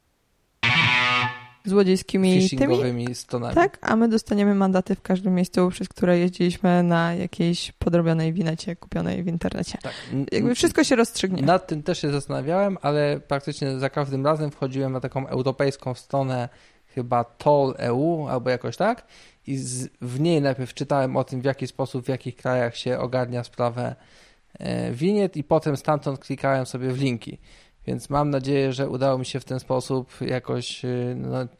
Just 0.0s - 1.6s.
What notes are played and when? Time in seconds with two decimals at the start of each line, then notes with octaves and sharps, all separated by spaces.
0.64 A#2
0.70 B2
0.75 E3
0.81 A#2
0.87 B2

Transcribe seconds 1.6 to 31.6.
złodziejskimi. Phishingowymi stonami. Tak, a my dostaniemy mandaty w każdym miejscu, przez które jeździliśmy na jakiejś podrobionej winecie kupionej w internecie. tak. Jakby wszystko się rozstrzygnie. Nad tym też się zastanawiałem, ale praktycznie za każdym razem wchodziłem na taką europejską stronę, chyba Toll.eu albo jakoś tak, i z, w niej najpierw czytałem o tym, w jaki sposób, w jakich krajach się ogarnia sprawę e, winiet, i potem stamtąd klikałem sobie w linki. Więc mam nadzieję, że udało mi się w ten sposób jakoś e, no,